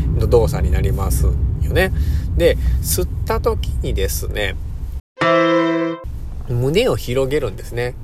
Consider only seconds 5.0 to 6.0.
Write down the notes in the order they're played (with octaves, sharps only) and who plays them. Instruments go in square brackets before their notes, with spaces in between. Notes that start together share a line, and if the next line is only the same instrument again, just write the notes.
[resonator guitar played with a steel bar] E3 [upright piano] E4 [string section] C5